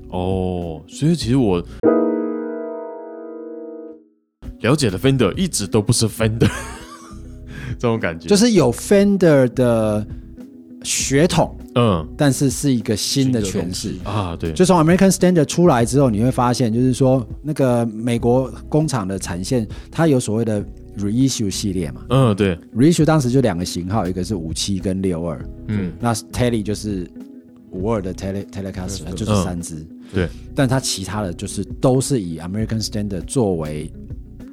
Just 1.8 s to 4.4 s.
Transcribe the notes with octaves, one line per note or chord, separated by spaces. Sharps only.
A#3 D#4 E4 G#4 B4